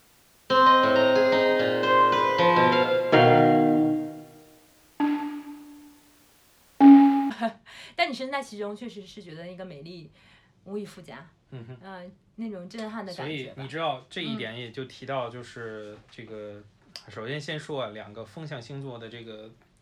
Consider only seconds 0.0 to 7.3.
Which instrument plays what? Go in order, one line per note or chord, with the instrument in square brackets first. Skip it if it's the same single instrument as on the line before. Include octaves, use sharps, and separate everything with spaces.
[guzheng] C4
D#5
A2
A#5
G#4
D#4
A#2
C5
B4
F3
B2
F5
[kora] B2 D#3 F5
[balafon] D4
C#4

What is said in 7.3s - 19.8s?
但你身在其中，确实是觉得那个美丽无以复加，嗯哼，那种震撼的感觉。所以你知道这一点也就提到，就是这个，首先先说两个风象星座的这个